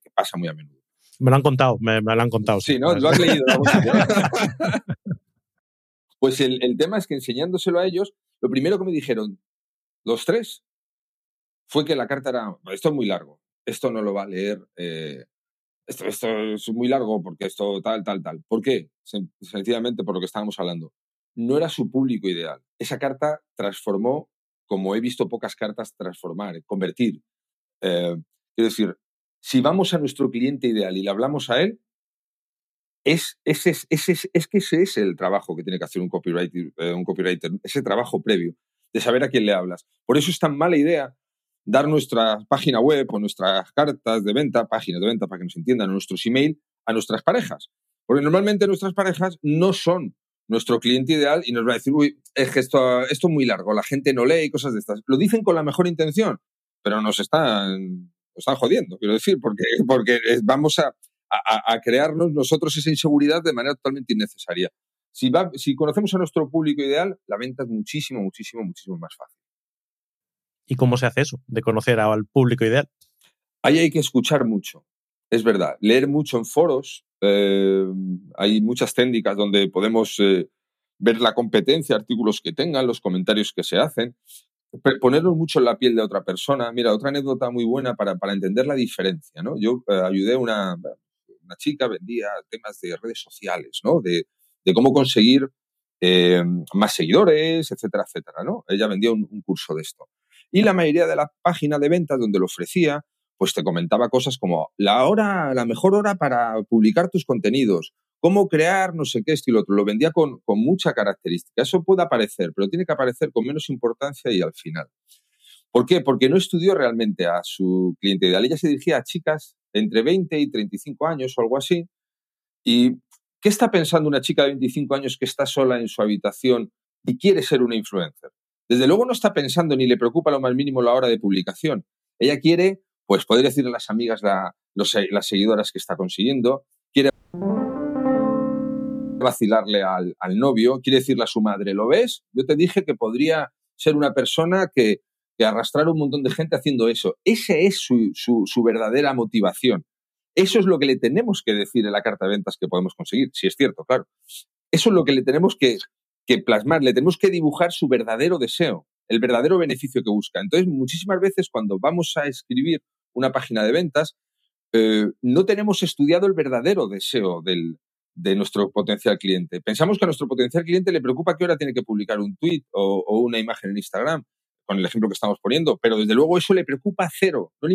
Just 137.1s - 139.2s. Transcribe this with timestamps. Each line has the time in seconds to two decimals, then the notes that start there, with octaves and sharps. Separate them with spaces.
137.34 F3
137.42 G3
137.49 A3
137.57 C4
137.76 D4
137.95 C4
138.06 C4
138.15 A3